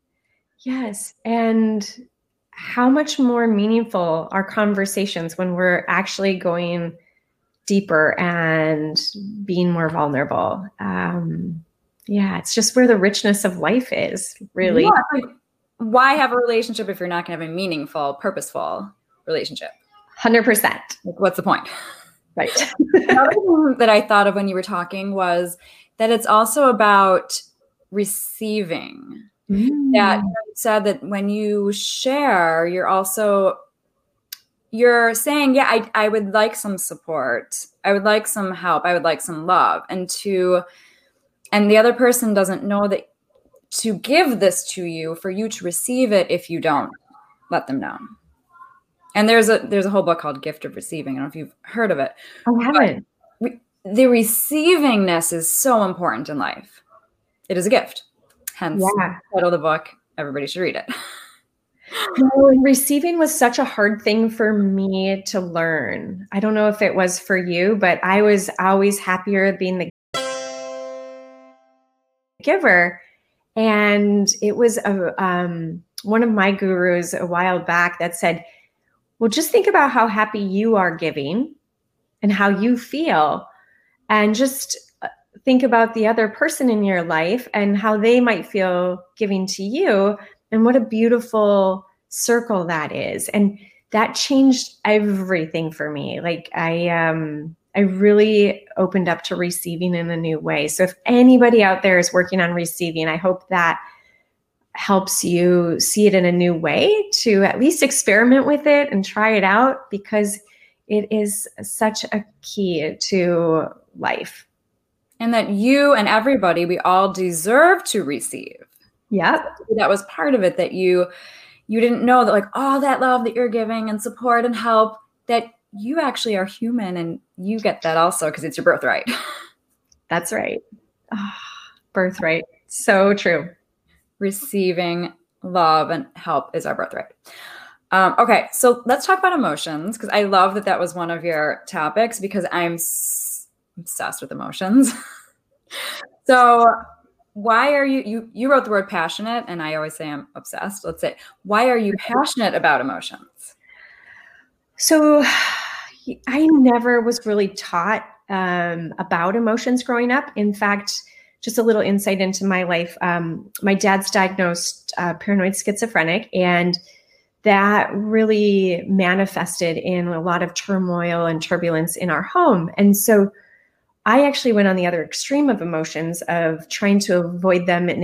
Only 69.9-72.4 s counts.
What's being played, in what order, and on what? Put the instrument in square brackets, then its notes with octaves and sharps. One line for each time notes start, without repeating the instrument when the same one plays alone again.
[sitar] C4 E5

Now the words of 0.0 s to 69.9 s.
Yes. And how much more meaningful are conversations when we're actually going deeper and being more vulnerable? Um, yeah, it's just where the richness of life is, really. Yeah, like, why have a relationship if you're not going to have a meaningful, purposeful relationship? 100%. Like, what's the point? Right. that I thought of when you were talking was that it's also about receiving mm. that said that when you share, you're also you're saying, yeah, I, I would like some support. I would like some help. I would like some love. And to, and the other person doesn't know that to give this to you for you to receive it if you don't let them know. And there's a there's a whole book called Gift of Receiving. I don't know if you've heard of it. I haven't. We, the receivingness is so important in life. It is a gift. Hence, yeah. title of the book. Everybody should read it. No, receiving was such a hard thing for me to learn. I don't know if it was for you, but I was always happier being the